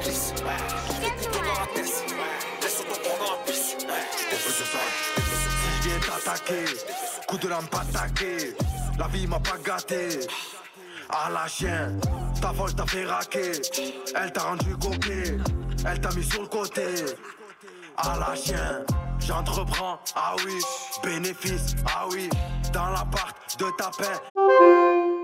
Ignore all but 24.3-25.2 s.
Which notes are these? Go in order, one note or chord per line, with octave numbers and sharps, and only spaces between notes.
G4
C5
F4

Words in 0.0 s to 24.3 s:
glisse. Des couteaux dans la tête. Laisse ton corps dans la piste. Soir. Je viens t'attaquer. Coup de lampe attaqué. La vie m'a pas gâté. À la chienne, ta folle t'a fait raquer. Elle t'a rendu coquet. Elle t'a mis sur le côté. À la chienne, j'entreprends. Ah oui, bénéfice. Ah oui, dans l'appart de ta paix